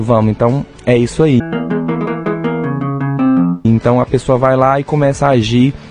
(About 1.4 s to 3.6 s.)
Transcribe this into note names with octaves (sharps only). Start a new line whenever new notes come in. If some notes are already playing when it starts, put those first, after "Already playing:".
Already playing: E3
E2 A#3
E2 G#3
E3 A#3
G#3
E3 A#3
E3 G#3
E2 A#3
C#3
C#3
C#3
C3 C4
F2